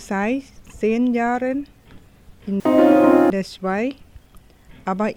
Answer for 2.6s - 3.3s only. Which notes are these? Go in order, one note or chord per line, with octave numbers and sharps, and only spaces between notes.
C4 D#4
C#4 F4
C#4 F4
C4 D#4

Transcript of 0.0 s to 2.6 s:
seit zehn Jahren in